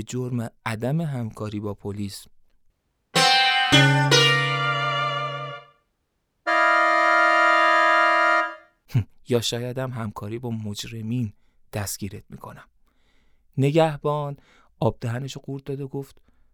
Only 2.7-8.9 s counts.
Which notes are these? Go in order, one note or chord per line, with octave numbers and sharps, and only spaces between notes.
B3 C4 G5
C#3 D4
A#4 B4 D5 F5
E4 D5 D#5 F5 F6